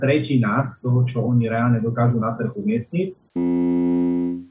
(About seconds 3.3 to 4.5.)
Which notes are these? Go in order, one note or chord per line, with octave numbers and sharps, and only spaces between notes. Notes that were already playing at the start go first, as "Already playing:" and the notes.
F2